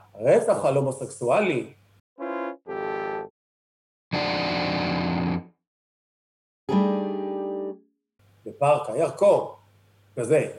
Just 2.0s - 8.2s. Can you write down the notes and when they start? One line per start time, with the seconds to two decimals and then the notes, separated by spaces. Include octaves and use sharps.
2.19 C#4 E4 F4 B4 C5
2.68 G#1 F2 G4 A4
4.13 F2 D4 D#4 F#4 D5
6.69 G3 A3 D4 D#4 G4 G#4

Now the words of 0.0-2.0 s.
רצח על הומוסקסואלי